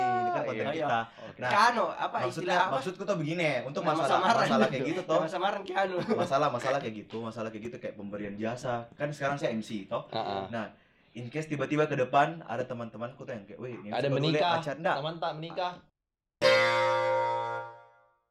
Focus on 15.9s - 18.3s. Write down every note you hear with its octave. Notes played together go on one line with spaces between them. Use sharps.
A#2 C5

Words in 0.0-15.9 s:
Ini kan konten Iya. kita. Nah, Kano, apa maksudnya istilah apa? maksudku tuh begini, untuk masalah masalah kayak gitu toh. Samaran Keanu. masalah masalah kayak gitu masalah kayak gitu kayak pemberian jasa kan sekarang saya MC toh nah in case tiba-tiba ke depan ada teman-temanku tuh yang kayak weh ini Ada menikah. acara enggak Teman tak menikah.